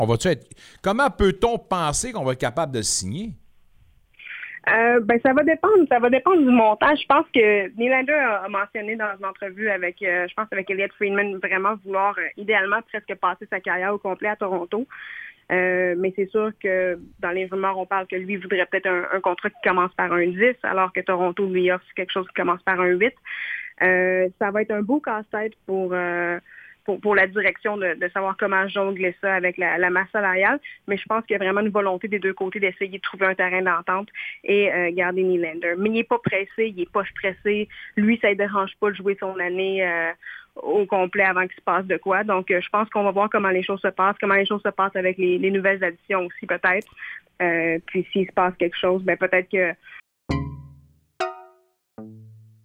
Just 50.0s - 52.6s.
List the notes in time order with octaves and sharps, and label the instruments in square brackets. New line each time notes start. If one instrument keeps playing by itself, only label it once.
[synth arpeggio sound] D#2 G#2 C#3 B5 C6 D7
F#4 E5 F#5 A#5 D#6 F6
A2